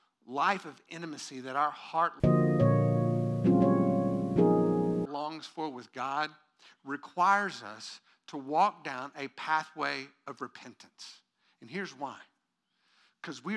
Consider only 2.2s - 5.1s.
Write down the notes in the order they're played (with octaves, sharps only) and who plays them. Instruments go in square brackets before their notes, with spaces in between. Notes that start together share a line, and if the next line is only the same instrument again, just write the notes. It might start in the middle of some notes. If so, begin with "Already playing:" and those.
[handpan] D3 F3 A#3 F#4 C5 D#5
A#2 D3 A#3 C#5
F#3 G#3 C4 C#4 F4
G3 C#5
F3 B3 D#4 G#4 A#4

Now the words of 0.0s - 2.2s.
life of intimacy that our heart